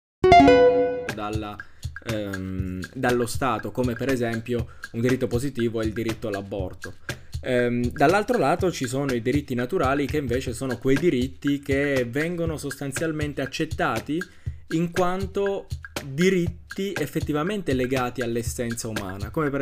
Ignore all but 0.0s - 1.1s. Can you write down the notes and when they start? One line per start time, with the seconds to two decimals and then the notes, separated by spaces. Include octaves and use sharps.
0.24 F#4
0.32 F5
0.40 C#4
0.48 B4